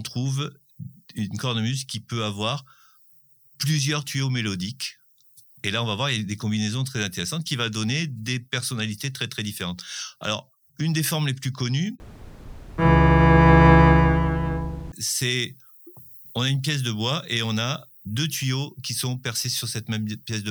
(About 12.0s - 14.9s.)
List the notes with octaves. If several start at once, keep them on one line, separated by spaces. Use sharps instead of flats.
C#2 E3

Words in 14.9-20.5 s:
c'est on a une pièce de bois et on a deux tuyaux qui sont percés sur cette même pièce de